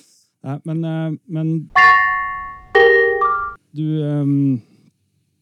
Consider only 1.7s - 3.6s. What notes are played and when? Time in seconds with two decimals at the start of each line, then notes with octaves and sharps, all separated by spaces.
1.75 F#5 C#6 A6 A#6 C7 F7
2.75 G4 G#4 A#4 G5 A#6 G7
3.21 D6 F6